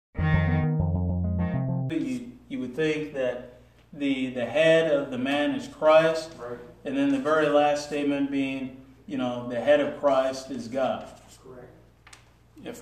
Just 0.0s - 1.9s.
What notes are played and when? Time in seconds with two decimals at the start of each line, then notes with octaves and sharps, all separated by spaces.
0.18 F2 D#3
0.33 F2
0.48 B3
0.63 D#3
0.79 F2
0.94 F2
1.09 F2
1.24 G#3
1.39 D#3 F3
1.53 C3
1.68 F3